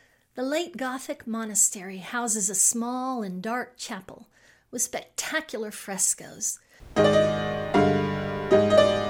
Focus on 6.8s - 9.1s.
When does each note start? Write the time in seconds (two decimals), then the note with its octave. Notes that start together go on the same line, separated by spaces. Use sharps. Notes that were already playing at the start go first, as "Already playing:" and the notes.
6.96 G#2 D#3 G#3 D#5
7.04 D5
7.13 D#5
7.74 G2 D3 G#3 F5
8.51 G#2 G3 D#5
8.70 D#5
8.77 D5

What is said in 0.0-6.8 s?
the late Gothic monastery houses a small and dark chapel with spectacular frescoes